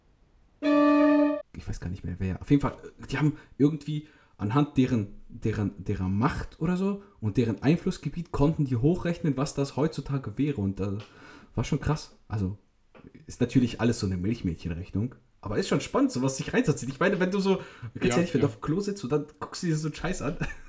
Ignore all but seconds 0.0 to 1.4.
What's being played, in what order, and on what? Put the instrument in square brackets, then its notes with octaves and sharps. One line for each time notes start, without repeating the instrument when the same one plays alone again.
[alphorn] D4 [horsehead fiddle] D5 D#5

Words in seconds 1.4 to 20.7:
ich weiß gar nicht mehr wer. Auf jeden Fall, die haben irgendwie anhand deren, deren, deren Macht oder so und deren Einflussgebiet konnten die hochrechnen, was das heutzutage wäre. Und das war schon krass. Also ist natürlich alles so eine Milchmädchenrechnung. Aber ist schon spannend, sowas sich reinzuziehen. Ich meine, wenn du so, kennst ja, nicht, wenn ja. du auf Klo sitzt und dann guckst du dir so einen Scheiß an.